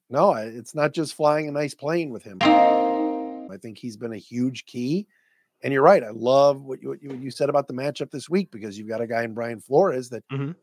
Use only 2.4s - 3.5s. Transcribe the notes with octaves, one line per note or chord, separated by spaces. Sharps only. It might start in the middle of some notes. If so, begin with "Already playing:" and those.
A#3 C4 D#4